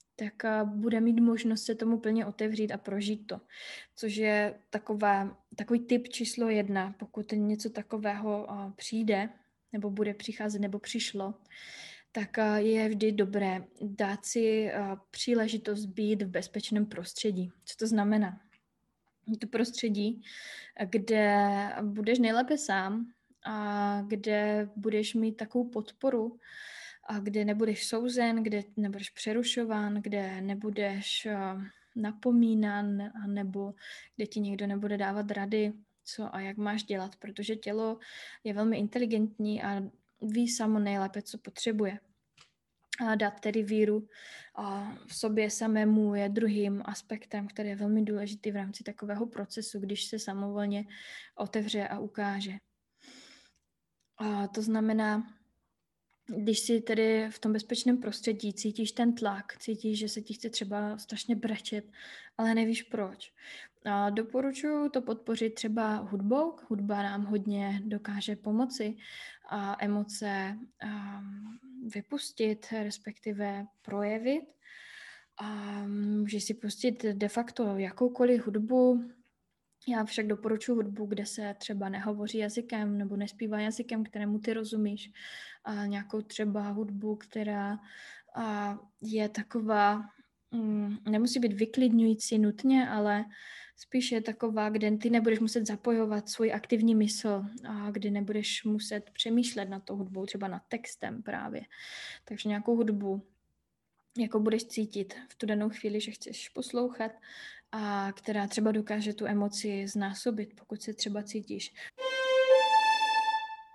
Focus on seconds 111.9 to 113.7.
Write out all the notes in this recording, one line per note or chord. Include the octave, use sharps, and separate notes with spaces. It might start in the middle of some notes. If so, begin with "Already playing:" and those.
C5
A5